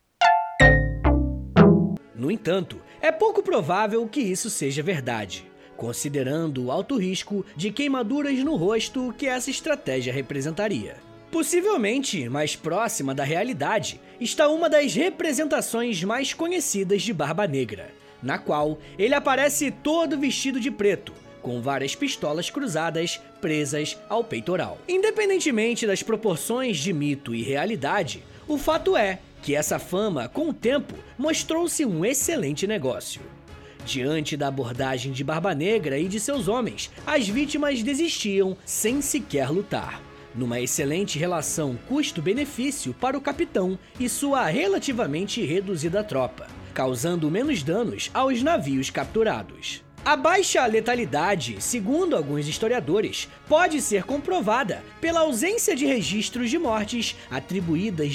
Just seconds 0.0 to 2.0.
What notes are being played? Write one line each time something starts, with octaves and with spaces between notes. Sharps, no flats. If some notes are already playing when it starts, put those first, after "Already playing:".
F5 F#5 A5
A1 D3 C4 A#6
C2 D4
F#2 E3 F3 G3 G#3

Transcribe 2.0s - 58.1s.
No entanto, é pouco provável que isso seja verdade considerando o alto risco de queimaduras no rosto que essa estratégia representaria. Possivelmente mais próxima da realidade está uma das representações mais conhecidas de Barba Negra, na qual ele aparece todo vestido de preto, com várias pistolas cruzadas presas ao peitoral. Independentemente das proporções de mito e realidade, o fato é que essa fama, com o tempo, mostrou-se um excelente negócio. Diante da abordagem de Barba Negra e de seus homens, as vítimas desistiam sem sequer lutar numa excelente relação custo-benefício para o capitão e sua relativamente reduzida tropa, causando menos danos aos navios capturados. A baixa letalidade, segundo alguns historiadores, pode ser comprovada pela ausência de registros de mortes atribuídas